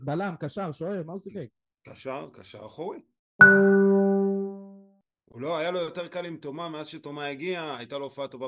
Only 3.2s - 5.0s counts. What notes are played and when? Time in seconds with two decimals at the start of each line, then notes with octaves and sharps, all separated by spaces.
3.41 G3 F#6